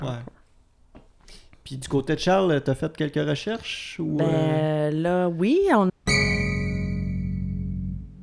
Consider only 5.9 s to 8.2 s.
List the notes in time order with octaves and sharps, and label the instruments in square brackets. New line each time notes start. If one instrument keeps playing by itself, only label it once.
[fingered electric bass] G#1 C#3 A#3 [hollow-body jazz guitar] F#2 G#3 [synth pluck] B6 C#7 D7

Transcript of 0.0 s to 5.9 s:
Ouais. Puis du côté de Charles, t'as fait quelques recherches ou euh, Ben là, oui, on